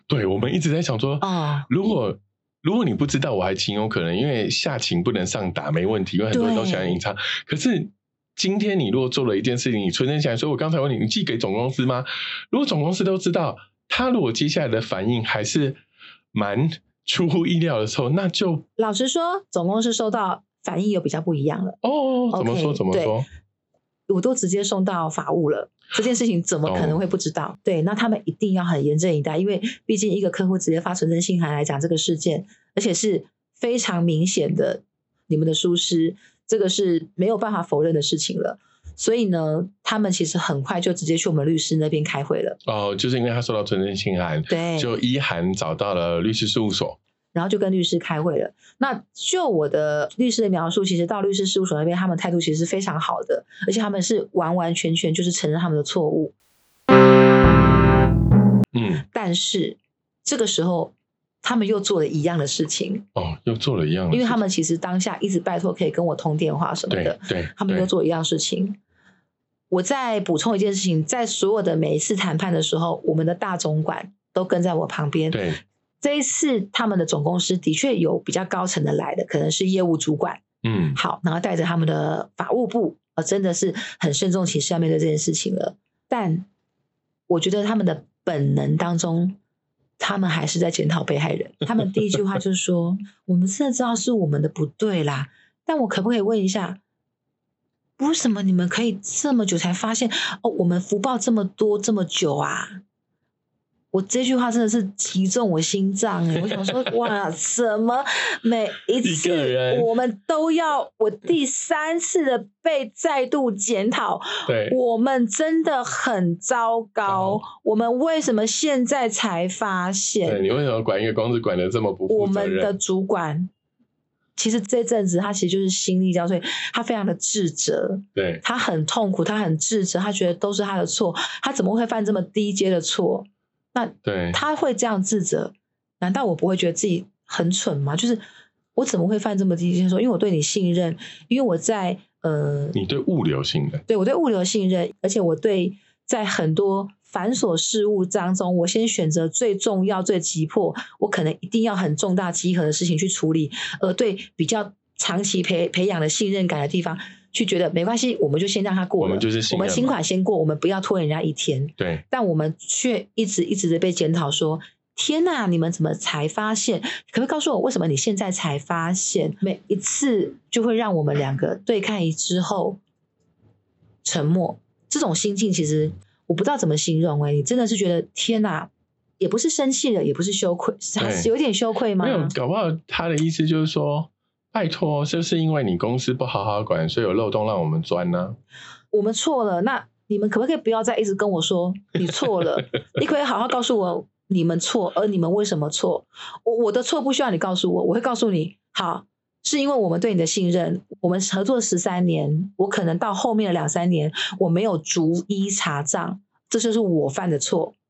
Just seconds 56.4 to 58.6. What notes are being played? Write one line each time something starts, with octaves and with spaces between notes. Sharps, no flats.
C3 G3 C4
B1 G#2 E3
B2 G3 G#3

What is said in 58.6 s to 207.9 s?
嗯，但是这个时候，他们又做了一样的事情。哦，又做了一样，的因为他们其实当下一直拜托可以跟我通电话什么的，对，他们又做一样事情。我再补充一件事情，在所有的每一次谈判的时候，我们的大总管都跟在我旁边。对，这一次他们的总公司的确有比较高层的来的，可能是业务主管。嗯，好，然后带着他们的法务部，呃，真的是很慎重其事要面对这件事情了。但我觉得他们的本能当中，他们还是在检讨被害人。他们第一句话就是说：“我们现在知道是我们的不对啦，但我可不可以问一下？”为什么你们可以这么久才发现？哦，我们福报这么多这么久啊！我这句话真的是击中我心脏哎！我想说，哇，怎么每一次我们都要我第三次的被再度检讨？对，我们真的很糟糕。我们为什么现在才发现？对你为什么管一个公司管的这么不负责任？我们的主管。其实这阵子他其实就是心力交瘁，他非常的自责，对他很痛苦，他很自责，他觉得都是他的错，他怎么会犯这么低阶的错？那对他会这样自责，难道我不会觉得自己很蠢吗？就是我怎么会犯这么低阶的错？因为我对你信任，因为我在呃，你对物流信任，对我对物流信任，而且我对在很多。繁琐事物当中，我先选择最重要、最急迫，我可能一定要很重大集合的事情去处理，而对比较长期培培养的信任感的地方，去觉得没关系，我们就先让他过了。我们就是我们新款先过，我们不要拖人家一天。对，但我们却一直一直的被检讨说：天哪，你们怎么才发现？可不可以告诉我，为什么你现在才发现？每一次就会让我们两个对看一之后沉默，这种心境其实。我不知道怎么形容哎，你真的是觉得天哪，也不是生气了，也不是羞愧，是有点羞愧吗？没有，搞不好他的意思就是说，拜托，就是因为你公司不好好管，所以有漏洞让我们钻呢。我们错了，那你们可不可以不要再一直跟我说你错了？你可以好好告诉我你们错，而你们为什么错？我我的错不需要你告诉我，我会告诉你。好。是因为我们对你的信任，我们合作十三年，我可能到后面的两三年我没有逐一查账，这就是我犯的错。